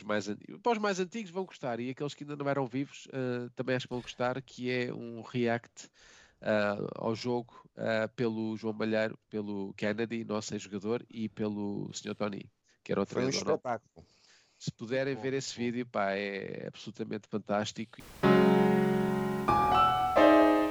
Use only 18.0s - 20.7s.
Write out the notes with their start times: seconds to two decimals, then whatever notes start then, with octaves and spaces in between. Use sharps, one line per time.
18.23 C#3 F#3 G#3
19.48 E1 G#5 D6
19.72 F#5 E6
20.16 D#4 G#4 C5 D5 E5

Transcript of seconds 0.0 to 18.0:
mais an- para os mais antigos vão gostar e aqueles que ainda não eram vivos uh, também acho que vão gostar que é um react uh, ao jogo uh, pelo João Malheiro, pelo Kennedy, nosso ex-jogador, e pelo Sr. Tony, que era o Foi um espetáculo. Se puderem Bom, ver esse vídeo, pá, é absolutamente fantástico